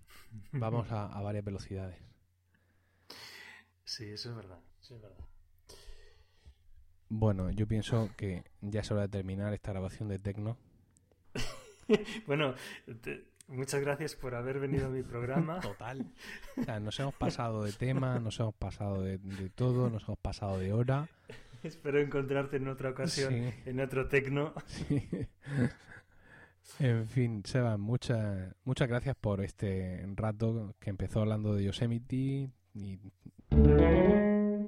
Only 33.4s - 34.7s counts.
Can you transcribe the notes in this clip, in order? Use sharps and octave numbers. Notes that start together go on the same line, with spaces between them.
D2 D3
D3
E3
F#3
G#3